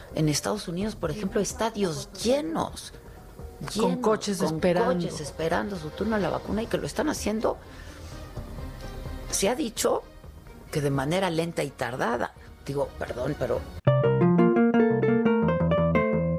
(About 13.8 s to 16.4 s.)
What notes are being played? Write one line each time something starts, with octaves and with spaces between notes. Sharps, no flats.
C3 D5
C2 A#4
F3 F4
A#3 F4
A#3
A#3
A4
C2
A4
A#3
A3 A#4
E2
C5
E2
D5
E2
A3 C5
E2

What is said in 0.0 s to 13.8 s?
en Estados Unidos, por ejemplo, estadios llenos, con coches con esperando, coches esperando su turno a la vacuna y que lo están haciendo. Se ha dicho que de manera lenta y tardada. Digo, perdón, pero